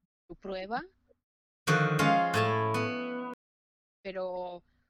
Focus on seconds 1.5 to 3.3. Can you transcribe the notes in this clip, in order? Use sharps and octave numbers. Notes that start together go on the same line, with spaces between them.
D3 D#3 F3 F#4
G#3 C#4 F4 F5
A2 E4 A5
B3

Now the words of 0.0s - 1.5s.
su prueba,